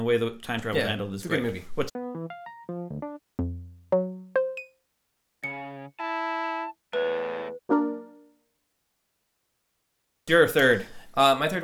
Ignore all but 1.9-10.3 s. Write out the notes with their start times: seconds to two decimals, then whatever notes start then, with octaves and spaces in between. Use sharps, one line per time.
1.95 B3
2.15 E3
2.30 F5
2.46 A#5
2.69 F3
2.90 D2
3.02 D4
3.39 F2
3.92 F#3
4.36 C5
4.57 D#7
5.44 C#3 C#7
6.00 E4 A5
6.93 E2 A3 B4 C#5
7.69 F#3 A#3 D4 A#4 D5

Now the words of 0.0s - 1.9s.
the way the time travel Yeah, handled is it's a good great. movie. What's